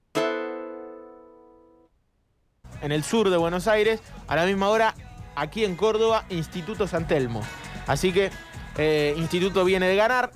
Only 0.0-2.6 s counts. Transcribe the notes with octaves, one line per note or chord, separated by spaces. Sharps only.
B3 E4 A4 C5 F#5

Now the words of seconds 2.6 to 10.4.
en el sur de Buenos Aires. A la misma hora aquí en Córdoba Instituto San Telmo. Así que eh, Instituto viene de ganar.